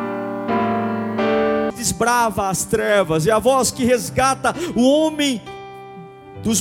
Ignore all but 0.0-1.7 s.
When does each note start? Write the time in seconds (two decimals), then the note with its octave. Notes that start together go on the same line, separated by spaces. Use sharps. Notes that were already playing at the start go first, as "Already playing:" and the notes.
Already playing: A#2 G3 D4 G4
0.48 A2 G3 A#3 F4
1.18 A3 D4 G4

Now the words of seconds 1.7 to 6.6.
desbrava as trevas, é a voz que resgata o homem dos